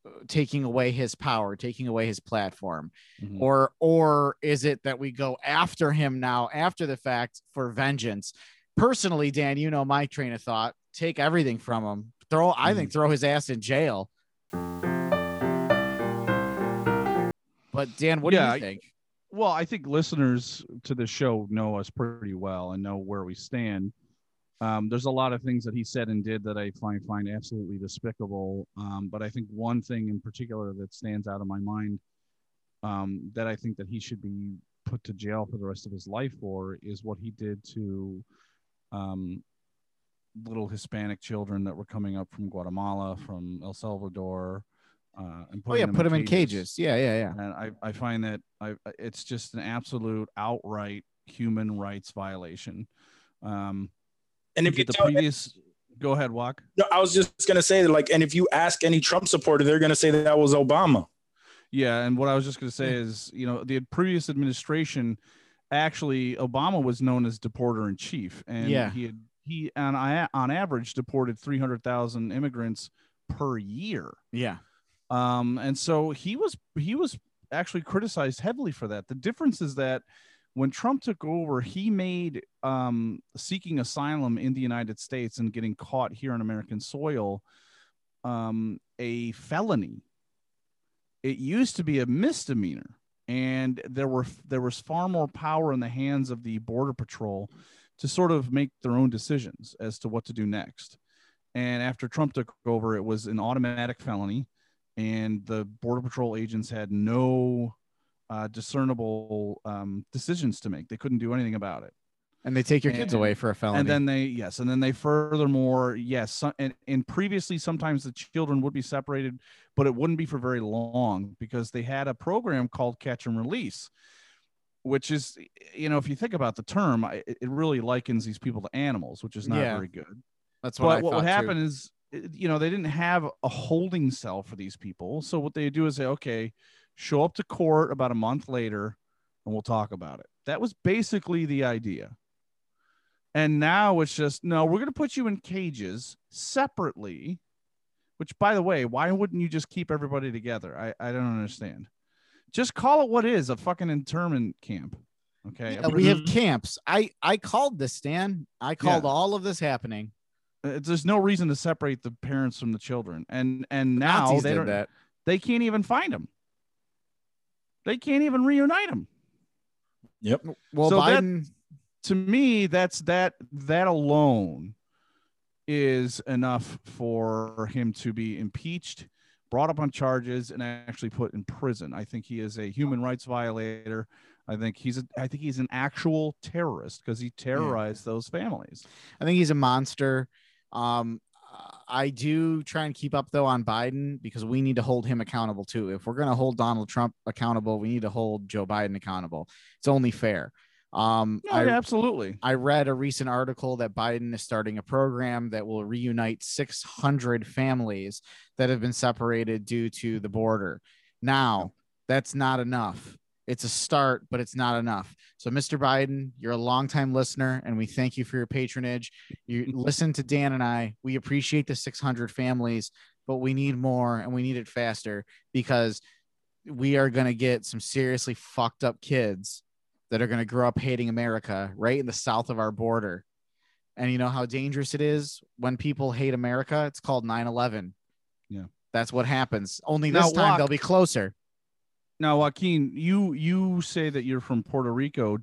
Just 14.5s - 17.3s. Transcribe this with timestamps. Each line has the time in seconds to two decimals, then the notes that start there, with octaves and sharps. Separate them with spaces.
14.53 F2
14.83 C3 F3
15.12 F2 D5
15.41 C3 F3
15.70 C2 D5
15.99 A#2 G3
16.27 C2 C5
16.57 A#2 G3
16.86 C2 A#4
17.06 G4
17.15 A#2 F3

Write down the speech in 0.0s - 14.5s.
taking away his power, taking away his platform, Mhm. or or is it that we go after him now after the fact for vengeance? Personally, Dan, you know my train of thought. Take everything from him. Throw I think throw his ass in jail.